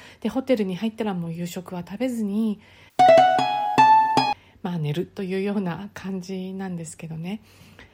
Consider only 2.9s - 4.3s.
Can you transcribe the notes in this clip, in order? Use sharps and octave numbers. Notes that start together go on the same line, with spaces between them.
F#5
E5
F#5
G#5
A5
G#5